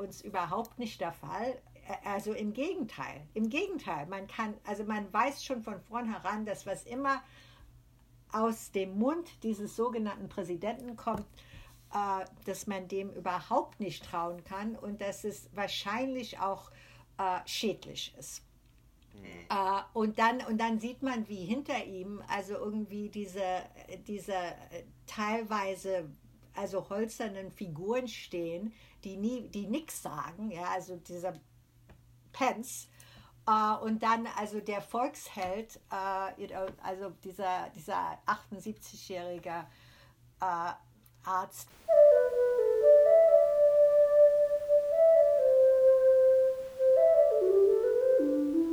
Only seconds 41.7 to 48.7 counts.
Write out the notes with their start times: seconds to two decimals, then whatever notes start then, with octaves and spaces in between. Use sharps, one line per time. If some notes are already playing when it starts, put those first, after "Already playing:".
41.89 E5
41.93 D5
42.12 B4
42.35 B4
42.59 A4
42.82 D5
43.06 E5
43.29 D5
44.69 D5
44.92 E5
45.16 D5
45.39 C5
46.79 C5
46.97 E5
47.14 D5
47.31 A4
47.41 F#4
47.49 G4
47.67 A4
47.84 B4
48.01 C5
48.19 D4
48.53 E4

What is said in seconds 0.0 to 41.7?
uns überhaupt nicht der Fall. Also im Gegenteil, im Gegenteil, man kann, also man weiß schon von vornherein, dass was immer aus dem Mund dieses sogenannten Präsidenten kommt, äh, dass man dem überhaupt nicht trauen kann und dass es wahrscheinlich auch äh, schädlich ist. Mhm. Äh, und, dann, und dann sieht man, wie hinter ihm also irgendwie diese, diese äh, teilweise also holzernen Figuren stehen, die nie, die nichts sagen, ja, also dieser Pence. Uh, und dann also der Volksheld, uh, also dieser, dieser 78-jährige uh, äh, Arzt